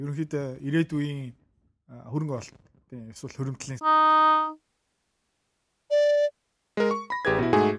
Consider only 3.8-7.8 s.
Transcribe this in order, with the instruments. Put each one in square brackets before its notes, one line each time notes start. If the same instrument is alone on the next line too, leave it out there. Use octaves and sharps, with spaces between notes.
[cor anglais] D#4
[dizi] D5
[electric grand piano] G#3 A#4
C#6
B5 A#6
A1 G4 G#4 B4 G#6
B2 E4
G#2 A3 F#4 G#4 G#5